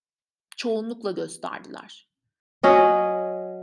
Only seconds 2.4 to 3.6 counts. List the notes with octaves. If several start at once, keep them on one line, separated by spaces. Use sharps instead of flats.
F#3 C#4 D#5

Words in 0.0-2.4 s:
Çoğunlukla gösterdiler.